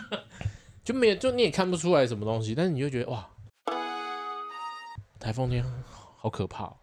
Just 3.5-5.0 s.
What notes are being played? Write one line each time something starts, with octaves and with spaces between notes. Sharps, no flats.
E3 B3 G#4 F#5 D#6
A#5